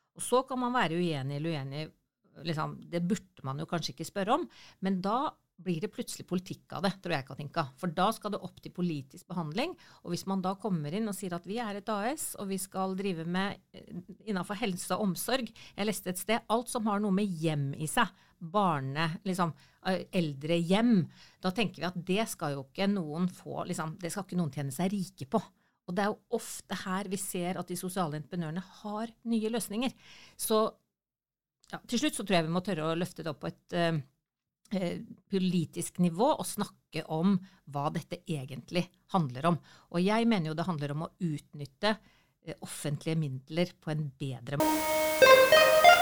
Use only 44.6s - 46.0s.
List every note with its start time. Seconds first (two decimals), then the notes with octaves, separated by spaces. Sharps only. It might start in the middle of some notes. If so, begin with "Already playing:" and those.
Already playing: D#4
45.22 C5
45.52 D#5
45.84 F5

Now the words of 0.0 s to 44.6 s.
Og så kan man være uenig eller uenig, liksom, det burde man jo kanskje ikke spørre om, men da blir det plutselig politikk av det, tror jeg, Katinka. For da skal det opp til politisk behandling. Og hvis man da kommer inn og sier at vi er et AS, og vi skal drive med eh, innenfor helse og omsorg Jeg leste et sted alt som har noe med hjem i seg, barne, liksom, eh, eldrehjem, da tenker vi at det skal jo ikke noen få liksom, Det skal ikke noen tjene seg rike på. Og det er jo ofte her vi ser at de sosiale entreprenørene har nye løsninger. Så ja, til slutt så tror jeg vi må tørre å løfte det opp på et uh, politisk nivå og snakke om hva dette egentlig handler om. Og jeg mener jo det handler om å utnytte uh, offentlige midler på en bedre